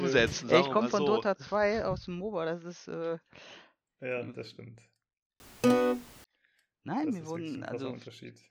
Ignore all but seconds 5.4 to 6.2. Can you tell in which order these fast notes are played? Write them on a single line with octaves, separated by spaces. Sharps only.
B3 D4 F#4